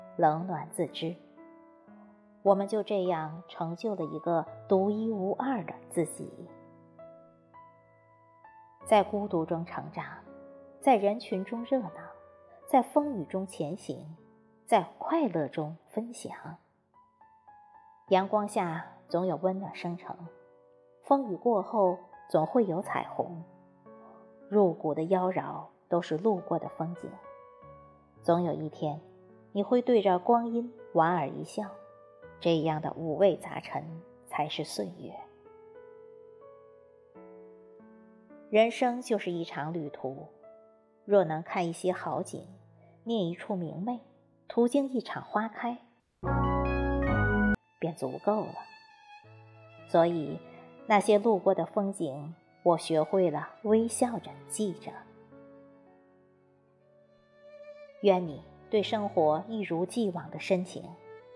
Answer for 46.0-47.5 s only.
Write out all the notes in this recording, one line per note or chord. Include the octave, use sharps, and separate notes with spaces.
B1 B2 F#3 C#4
B5
G#5
D#5
G#1 G#2 G#3 B3 F#5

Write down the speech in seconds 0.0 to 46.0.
冷暖自知。我们就这样成就了一个独一无二的自己。在孤独中成长，在人群中热闹，在风雨中前行，在快乐中分享。阳光下总有温暖生成，风雨过后总会有彩虹。入骨的妖娆都是路过的风景，总有一天，你会对着光阴莞尔一笑。这样的五味杂陈才是岁月。人生就是一场旅途，若能看一些好景，念一处明媚，途经一场花开，